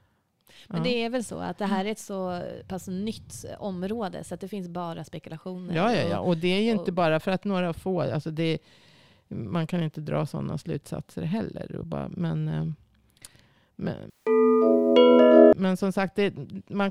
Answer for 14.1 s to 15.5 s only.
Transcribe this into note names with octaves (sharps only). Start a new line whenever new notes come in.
B3 A4
E4 G#4 C#5 E5
B3 B4
D#5
E4 G#4 C#5 E5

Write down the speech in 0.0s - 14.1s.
men det är väl så att det här är ett så pass nytt område så att det finns bara spekulationer. Ja, ja, ja. och det är ju inte bara för att några få, alltså det, man kan inte dra sådana slutsatser heller. Bara, men eh, men,